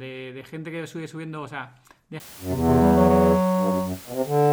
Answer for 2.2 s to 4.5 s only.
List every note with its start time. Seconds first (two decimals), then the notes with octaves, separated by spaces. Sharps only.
2.41 F#2
2.51 E2 C3
2.67 C3
2.81 G3
2.96 F#3
3.10 F#3
3.57 G2
3.68 F#2
3.82 F#2
4.08 B2
4.11 C3
4.26 D3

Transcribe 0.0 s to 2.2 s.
de, gente que sigue subiendo, o sea, de